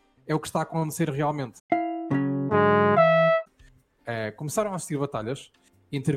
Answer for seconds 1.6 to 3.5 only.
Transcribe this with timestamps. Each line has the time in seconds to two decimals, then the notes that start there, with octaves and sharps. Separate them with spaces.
1.72 E4 F5
2.11 C#3 F#3 C#4
2.51 G#2 D3 F#3 G#3
2.96 E3 E5 F5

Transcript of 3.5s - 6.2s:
Uh, começaram a assistir batalhas entre